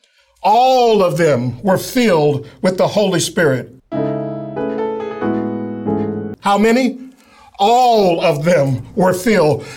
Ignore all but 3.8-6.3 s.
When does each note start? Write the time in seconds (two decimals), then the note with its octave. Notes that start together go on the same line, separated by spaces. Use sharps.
3.92 C#3 G#3 D#4 E4 A4
4.56 A3 C#4 G#4 B4
4.78 A4
5.00 G#4
5.11 G#4
5.21 A2 G#3 B3 E4 F#4
5.85 G#2 E3 A3 C#4 G#4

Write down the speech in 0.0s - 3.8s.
All of them were filled with the Holy Spirit.